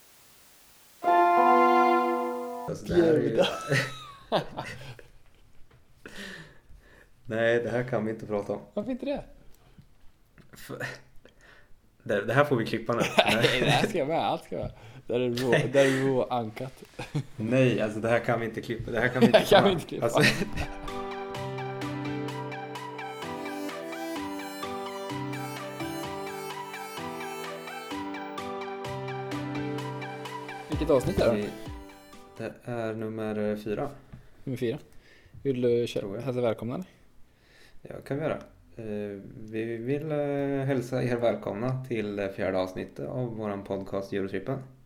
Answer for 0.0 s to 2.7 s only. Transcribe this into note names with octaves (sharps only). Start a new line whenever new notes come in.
F4 F5 A5
B3